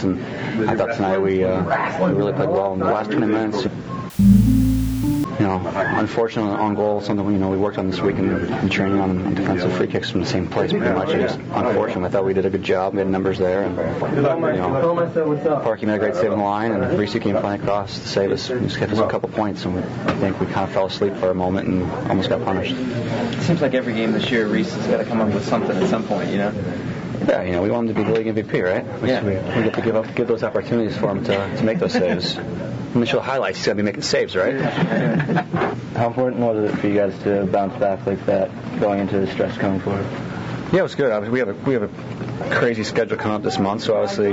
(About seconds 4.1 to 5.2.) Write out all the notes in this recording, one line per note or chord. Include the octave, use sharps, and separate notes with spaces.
A1 A2 G3
A3
C4
D3 D4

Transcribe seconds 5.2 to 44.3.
You know, unfortunately on goal, something we, you know we worked on this week in, in training on defensive free kicks from the same place pretty much. It's unfortunate. I thought we did a good job, made numbers there, and you know, Parky made a great save on the line, and Reis came flying across to save us, just get us a couple points, and we, I think we kind of fell asleep for a moment and almost got punished. It seems like every game this year, Reis has got to come up with something at some point, you know. Yeah, you know, we want him to be the league MVP, right? Yeah. We, we get to give up, give those opportunities for him to, to make those saves. When they show highlights, he's got to be making saves, right? How important was it for you guys to bounce back like that going into the stretch coming forward? Yeah, it was good. Obviously, we have a we have a crazy schedule coming up this month, so obviously,